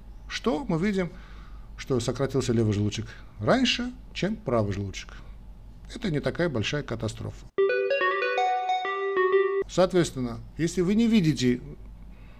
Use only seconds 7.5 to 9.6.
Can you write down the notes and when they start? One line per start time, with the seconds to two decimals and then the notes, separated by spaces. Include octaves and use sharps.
7.58 G4
7.69 B4
7.90 C#5
8.01 F#4
8.11 G4
8.22 B4
8.38 F#5
8.69 F#5
8.85 G4
9.17 F#4
9.32 G4